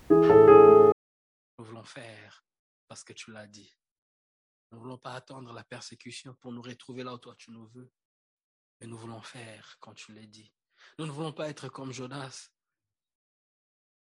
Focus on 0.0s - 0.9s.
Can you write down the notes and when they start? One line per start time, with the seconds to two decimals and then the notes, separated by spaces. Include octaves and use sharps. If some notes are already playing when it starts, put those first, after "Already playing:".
0.10 E3 G#4
0.29 A2 A4
0.48 A2 G#4
0.67 A3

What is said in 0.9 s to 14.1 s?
Nous voulons faire parce que tu l'as dit. Nous ne voulons pas attendre la persécution pour nous retrouver là où toi tu nous veux. Mais nous voulons faire quand tu l'as dit. Nous ne voulons pas être comme Jonas